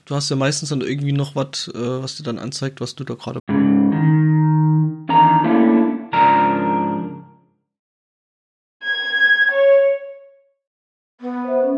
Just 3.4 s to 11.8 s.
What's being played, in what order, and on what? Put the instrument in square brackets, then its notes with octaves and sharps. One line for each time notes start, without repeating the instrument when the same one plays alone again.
[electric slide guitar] G#2 C#3
D#3
E2 D#3 D4 A#5
A3 A#3 C#4 D4 E4
[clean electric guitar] G#2 C#3 F3 D4 A#4 A#5
[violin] G#6
C#5
[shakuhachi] B3
[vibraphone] C5 E5
C#4